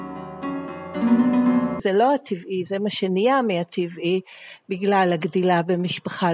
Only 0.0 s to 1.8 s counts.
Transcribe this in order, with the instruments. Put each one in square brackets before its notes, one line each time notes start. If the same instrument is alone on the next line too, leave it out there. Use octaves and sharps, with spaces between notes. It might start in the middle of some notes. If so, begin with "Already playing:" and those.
Already playing: [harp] D#2 F#3 C#4
D#3
F2 C#4
F2
F#3 D4
A#3
B3
D3 C4
B3
F2 C4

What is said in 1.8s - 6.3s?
זה לא הטבעי, זה מה שנהיה מהטבעי, בגלל הגדילה במשפחה